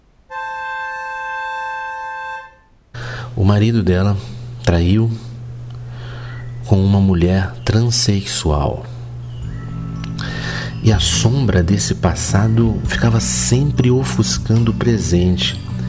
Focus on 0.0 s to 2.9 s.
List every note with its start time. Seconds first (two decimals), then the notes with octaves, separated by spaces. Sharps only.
0.30 C5 A5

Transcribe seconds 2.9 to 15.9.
O marido dela traiu com uma mulher transexual. E a sombra desse passado ficava sempre ofuscando o presente.